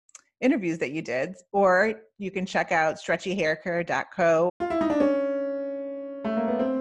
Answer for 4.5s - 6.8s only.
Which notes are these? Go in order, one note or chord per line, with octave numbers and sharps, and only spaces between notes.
F4
E4
D#4
D4
C#4
A3
A#3
B3
C4